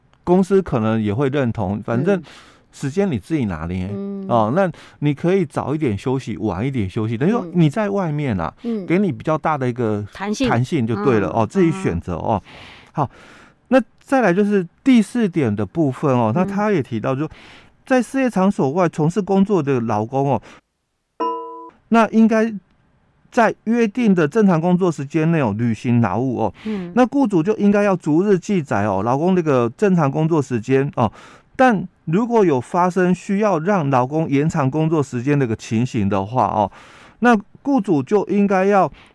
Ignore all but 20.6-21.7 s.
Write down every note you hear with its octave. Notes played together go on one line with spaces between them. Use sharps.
E4 A#4 E5 B5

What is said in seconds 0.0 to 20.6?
公司可能也会认同，反正时间你自己拿捏。哦。那你可以早一点休息，晚一点休息，等于说你在外面啊，嗯。给你比较大的一个弹性，弹性就对了哦，自己选择哦。好，那再来就是第四点的部分哦，那他也提到，就在事业场所外从事工作的劳工哦，